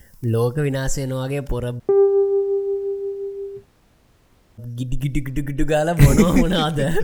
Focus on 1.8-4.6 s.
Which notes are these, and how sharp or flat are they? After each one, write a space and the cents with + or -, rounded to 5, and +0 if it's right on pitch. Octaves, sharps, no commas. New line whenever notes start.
G4 +20